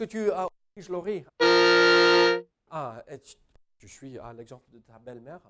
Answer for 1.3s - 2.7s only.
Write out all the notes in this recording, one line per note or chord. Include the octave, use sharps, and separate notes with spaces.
F3 A#4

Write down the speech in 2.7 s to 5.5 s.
Ah, tu suis à l'exemple de ta belle-mère?